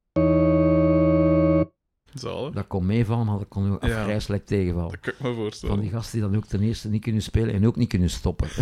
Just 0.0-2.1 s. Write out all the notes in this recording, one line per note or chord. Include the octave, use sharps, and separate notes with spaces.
E2 D#4 C#5